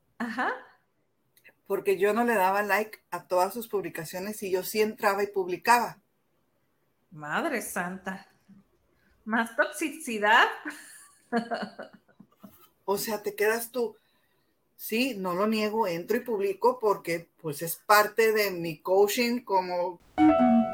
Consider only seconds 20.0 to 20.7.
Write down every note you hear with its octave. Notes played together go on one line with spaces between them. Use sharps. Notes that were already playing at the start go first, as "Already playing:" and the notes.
D#4 F#5
E5
B3 F#5
A#3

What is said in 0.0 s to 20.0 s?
Ajá. Porque yo no le daba like a todas sus publicaciones y yo sí entraba y publicaba. Madre santa. Más toxicidad. o sea, te quedas tú. Sí, no lo niego, entro y publico porque pues es parte de mi coaching como